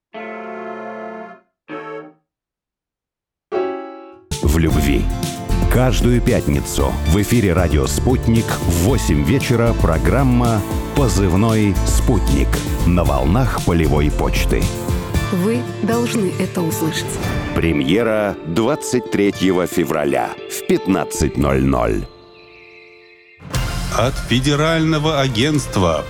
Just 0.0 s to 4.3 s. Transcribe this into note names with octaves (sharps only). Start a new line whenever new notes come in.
C3 F#3 A3 F4
D#2 G#2 D#3 A4 C#5
C#4 E4 F#4 G4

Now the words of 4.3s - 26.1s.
в любви. Каждую пятницу в эфире «Радио Спутник» в 8 вечера программа «Позывной спутник» на волнах полевой почты. Вы должны это услышать. Премьера 23 февраля в 15.00. От Федерального агентства